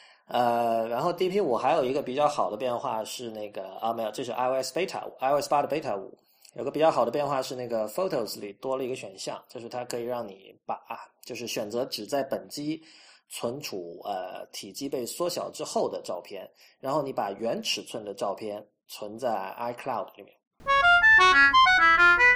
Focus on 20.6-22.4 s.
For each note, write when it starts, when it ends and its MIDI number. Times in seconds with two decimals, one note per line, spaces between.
20.68 20.80 73
20.83 20.97 77
21.03 21.18 81
21.19 21.29 66
21.34 21.47 61
21.54 21.62 84
21.66 21.80 78
21.80 21.94 64
21.98 22.13 65
22.19 22.31 71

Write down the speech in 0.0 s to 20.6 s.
呃，然后 DP 五还有一个比较好的变化是那个啊，没有，这是 iOS beta，iOS 八的 beta 五，有个比较好的变化是那个 Photos 里多了一个选项，就是它可以让你把，就是选择只在本机。存储呃体积被缩小之后的照片，然后你把原尺寸的照片存在 iCloud 里面。